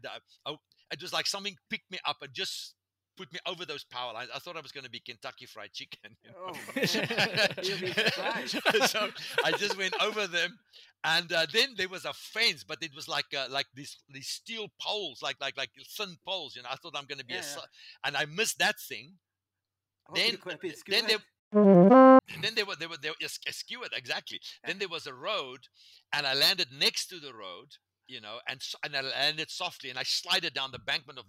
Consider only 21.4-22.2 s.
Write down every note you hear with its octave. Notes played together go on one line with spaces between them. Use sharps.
G#3
G3
F3
G3
B3
C4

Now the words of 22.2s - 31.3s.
then there were there were there was skewered exactly. Then there was a road, and I landed next to the road, you know, and s- and I landed softly, and I slided down the bankment of